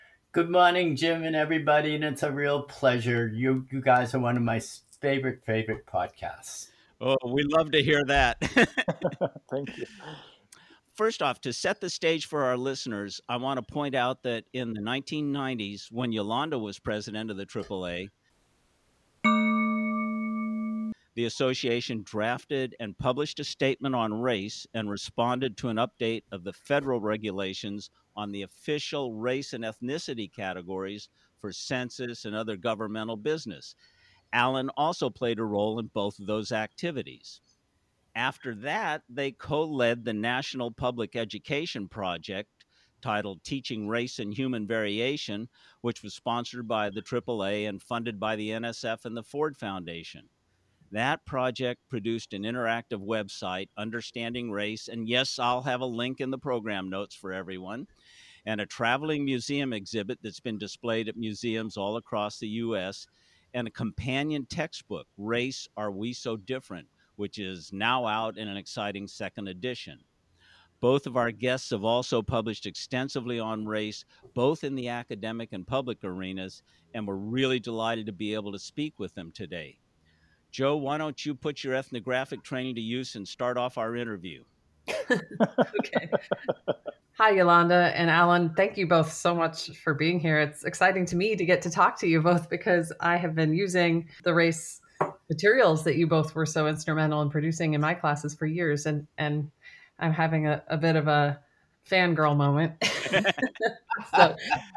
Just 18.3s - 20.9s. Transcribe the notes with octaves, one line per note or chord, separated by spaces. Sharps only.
A3 D6 C#7